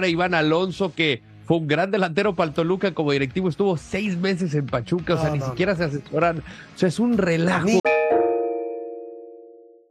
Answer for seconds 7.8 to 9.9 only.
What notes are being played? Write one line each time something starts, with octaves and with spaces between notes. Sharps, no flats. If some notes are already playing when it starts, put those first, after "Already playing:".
A#4 D#5 G#5 A6 D7 D#7
E4 F4 A4 A#4 C#5 F5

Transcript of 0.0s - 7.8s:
a Iván Alonso, que fue un gran delantero para el Toluca como directivo, estuvo seis meses en Pachuca, o sea, No, ni no. siquiera se asesoran. O sea, es un relajo Ni